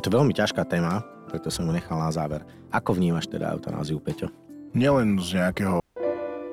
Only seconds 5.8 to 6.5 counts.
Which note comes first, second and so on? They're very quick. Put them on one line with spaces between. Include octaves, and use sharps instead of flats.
B4 F4 D5 D4